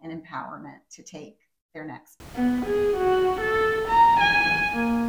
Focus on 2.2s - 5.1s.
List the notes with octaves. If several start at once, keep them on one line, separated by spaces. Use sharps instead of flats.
B3
G#4
F#4
A4
A#5
G#5
A#3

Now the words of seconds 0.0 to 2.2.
and empowerment to take their next